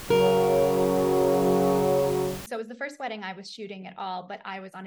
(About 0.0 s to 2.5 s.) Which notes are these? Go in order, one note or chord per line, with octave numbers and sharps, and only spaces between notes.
C#3 F#3 A#4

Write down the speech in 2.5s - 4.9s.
So it was the first wedding I was shooting at all, but I was on